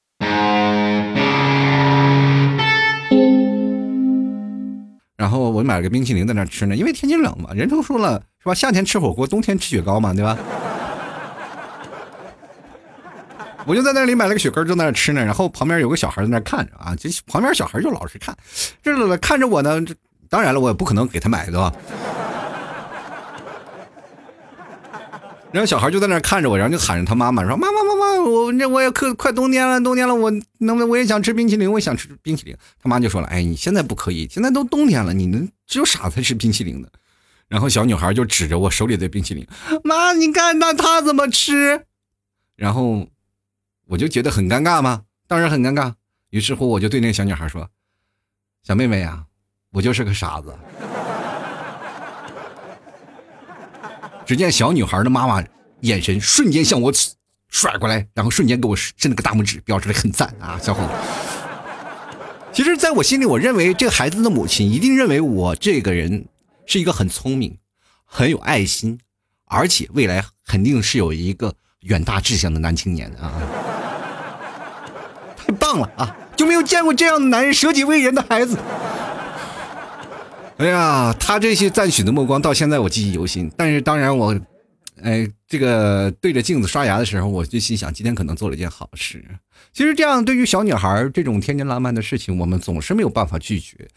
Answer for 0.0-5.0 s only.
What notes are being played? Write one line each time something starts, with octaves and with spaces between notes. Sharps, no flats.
G#2
C#3 D4
A4
G#3 C4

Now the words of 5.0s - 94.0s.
然后我买了个冰淇淋在那吃呢，因为天气冷嘛，人都说了是吧？夏天吃火锅，冬天吃雪糕嘛，对吧？我就在那里买了个雪糕，就在那吃呢。然后旁边有个小孩在那看着啊，这旁边小孩就老是看，这看着我呢。这当然了，我也不可能给他买，对吧？然后小孩就在那看着我，然后就喊着他妈妈说：“妈妈，妈妈，我那我也快快冬天了，冬天了，我能不能我也想吃冰淇淋，我也想吃冰淇淋。”他妈就说了：“哎，你现在不可以，现在都冬天了，你能只有傻子才吃冰淇淋的。”然后小女孩就指着我手里的冰淇淋：“妈，你看那他怎么吃？”然后。我就觉得很尴尬吗？当然很尴尬。于是乎，我就对那个小女孩说：“小妹妹啊，我就是个傻子。”只见小女孩的妈妈眼神瞬间向我甩过来，然后瞬间给我伸了个大拇指，表示很赞啊，小伙子。其实，在我心里，我认为这个孩子的母亲一定认为我这个人是一个很聪明、很有爱心，而且未来肯定是有一个远大志向的男青年啊。忘了啊！就没有见过这样的男人舍己为人的孩子。哎呀，他这些赞许的目光到现在我记忆犹新。但是当然我，哎，这个对着镜子刷牙的时候，我就心想今天可能做了一件好事。其实这样对于小女孩这种天真烂漫的事情，我们总是没有办法拒绝。